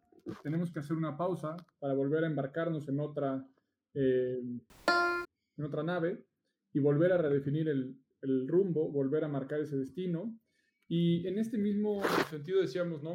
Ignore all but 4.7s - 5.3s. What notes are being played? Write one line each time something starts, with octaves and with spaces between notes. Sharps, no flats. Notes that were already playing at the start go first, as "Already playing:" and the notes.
F4